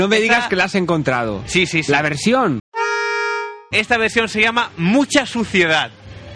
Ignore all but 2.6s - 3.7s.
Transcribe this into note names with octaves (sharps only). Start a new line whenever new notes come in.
G#4 A#4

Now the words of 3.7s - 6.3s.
Esta versión se llama Mucha Suciedad.